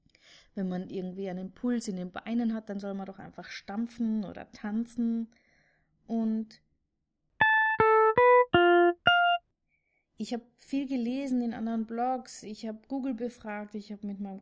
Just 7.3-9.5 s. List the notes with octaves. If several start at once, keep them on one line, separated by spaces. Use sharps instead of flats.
A5
A4
B4
F4
F5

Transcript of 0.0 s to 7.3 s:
Wenn man irgendwie einen Impuls in den Beinen hat, dann soll man doch einfach stampfen oder tanzen. Und